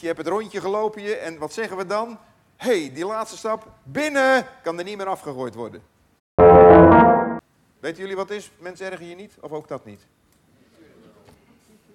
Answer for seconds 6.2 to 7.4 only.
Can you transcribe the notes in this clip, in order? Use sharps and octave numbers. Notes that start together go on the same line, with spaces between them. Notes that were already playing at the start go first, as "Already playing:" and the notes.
F2 C4
F2
E3
A#3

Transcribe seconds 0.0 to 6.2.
Je hebt het rondje gelopen je en wat zeggen we dan? Hé, hey, die laatste stap, binnen, kan er niet meer afgegooid worden.